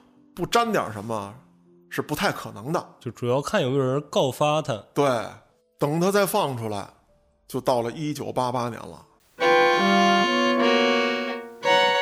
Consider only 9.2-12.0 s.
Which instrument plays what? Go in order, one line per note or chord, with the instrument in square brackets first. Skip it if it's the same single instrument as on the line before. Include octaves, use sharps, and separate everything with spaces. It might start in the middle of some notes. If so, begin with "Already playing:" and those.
[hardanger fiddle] F4 C#6 [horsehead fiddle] B4 G5
[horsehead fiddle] G3 F5
B3 C#5
[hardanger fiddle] A#3 F#4
[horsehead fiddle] B4 A#5 [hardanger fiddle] C#5 F#5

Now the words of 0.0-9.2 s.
不沾点什么，是不太可能的。就主要看有没有人告发他。对，等他再放出来，就到了一九八八年了。